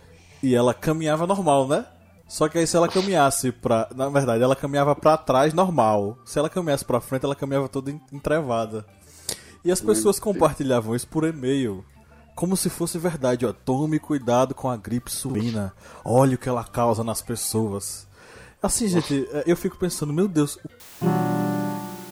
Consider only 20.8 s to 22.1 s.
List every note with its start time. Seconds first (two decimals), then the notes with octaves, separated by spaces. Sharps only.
21.01 B2 E3 F#3 G3 D4 F4